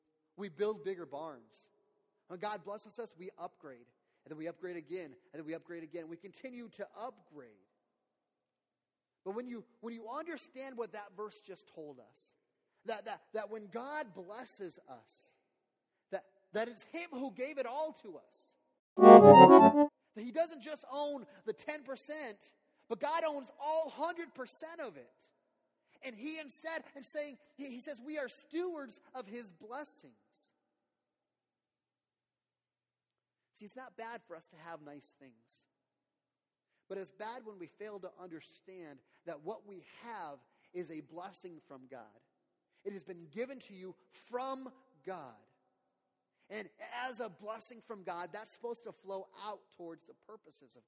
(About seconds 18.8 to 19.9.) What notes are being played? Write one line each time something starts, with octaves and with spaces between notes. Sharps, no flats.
G#3 A#3 F#4 G4
G#2 C#3 G3 G#4
D3 F#3 C4 A#5
C#4 E4 F#4
G2 F#3 A3 C#4 A5
D4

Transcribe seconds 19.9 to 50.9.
That He doesn't just own the 10%, but God owns all 100% of it. And He instead, and saying, He says, we are stewards of His blessings. See, it's not bad for us to have nice things. But it's bad when we fail to understand that what we have is a blessing from God. It has been given to you from God. And as a blessing from God, that's supposed to flow out towards the purposes of